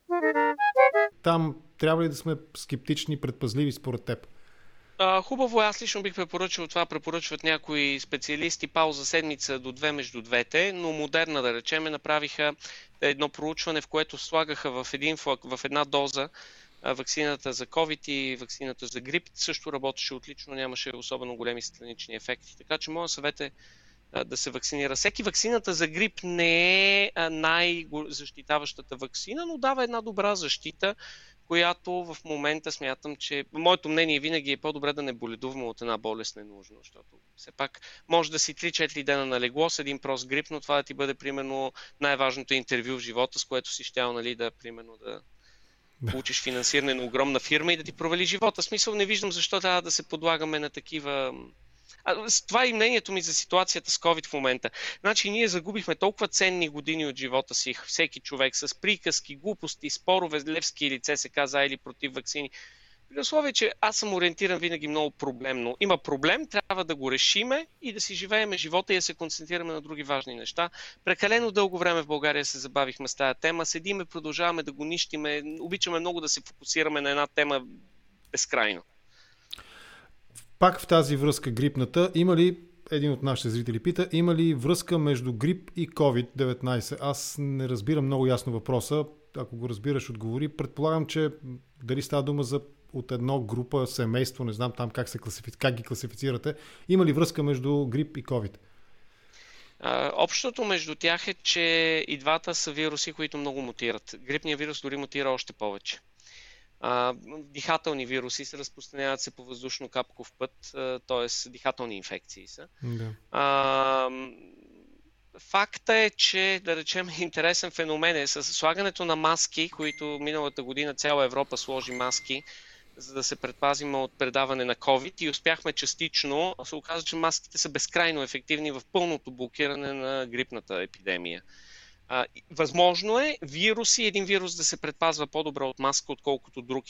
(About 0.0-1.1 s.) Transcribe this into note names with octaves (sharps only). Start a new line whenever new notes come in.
F4
D#4 A4
D4 A#4
G#5
C5 C#5 G5
G#4 E5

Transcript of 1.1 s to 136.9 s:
Там трябва ли да сме скептични, предпазливи според теб? А, хубаво, аз лично бих препоръчал това, препоръчват някои специалисти пауза седмица до две между двете, но модерна да речеме направиха едно проучване, в което слагаха в, един, в една доза вакцината за COVID и вакцината за грип. Също работеше отлично, нямаше особено големи странични ефекти. Така че моят съвет е да се вакцинира. Всеки вакцината за грип не е най-защитаващата вакцина, но дава една добра защита която в момента смятам, че моето мнение винаги е по-добре да не боледуваме от една болест ненужно, защото все пак може да си 3-4 дена на легло с един прост грип, но това да ти бъде примерно най-важното интервю в живота, с което си щял нали, да, примерно, да, получиш финансиране на огромна фирма и да ти провали живота. Смисъл не виждам защо трябва да се подлагаме на такива това е мнението ми за ситуацията с COVID в момента. Значи ние загубихме толкова ценни години от живота си, всеки човек с приказки, глупости, спорове, левски лице се каза или против вакцини. При условие, че аз съм ориентиран винаги много проблемно. Има проблем, трябва да го решиме и да си живееме живота и да се концентрираме на други важни неща. Прекалено дълго време в България се забавихме с тази тема. Седиме, продължаваме да го нищиме. Обичаме много да се фокусираме на една тема безкрайно. Пак в тази връзка грипната, има ли, един от нашите зрители пита, има ли връзка между грип и COVID-19? Аз не разбирам много ясно въпроса. Ако го разбираш, отговори. Предполагам, че дали става дума за от едно група, семейство, не знам там как, се класифи... как ги класифицирате. Има ли връзка между грип и COVID? Общото между тях е, че и двата са вируси, които много мутират. Грипният вирус дори мутира още повече. А, дихателни вируси се разпространяват се по въздушно-капков път, т.е. дихателни инфекции са. Да. А, Факта е, че, да речем, интересен феномен е с слагането на маски, които миналата година цяла Европа сложи маски, за да се предпазим от предаване на COVID и успяхме частично, се оказа, че маските са безкрайно ефективни в пълното блокиране на грипната епидемия. Възможно е вируси, един вирус да се предпазва по-добре от маска, отколкото друг.